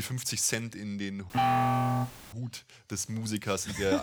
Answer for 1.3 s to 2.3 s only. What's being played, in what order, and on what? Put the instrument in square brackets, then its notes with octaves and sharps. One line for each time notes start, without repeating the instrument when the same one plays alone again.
[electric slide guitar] B2 G5